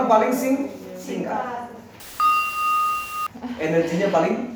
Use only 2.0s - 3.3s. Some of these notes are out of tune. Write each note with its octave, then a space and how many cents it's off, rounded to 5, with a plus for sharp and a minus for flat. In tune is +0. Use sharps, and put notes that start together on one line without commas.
D#6 -15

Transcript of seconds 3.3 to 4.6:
Energinya paling